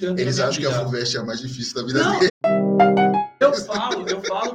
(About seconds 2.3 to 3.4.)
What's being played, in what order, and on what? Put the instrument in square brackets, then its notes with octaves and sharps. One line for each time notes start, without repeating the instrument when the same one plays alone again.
[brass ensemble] C3 D#3 G3 [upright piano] E5
[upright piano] F5
F#5
G#5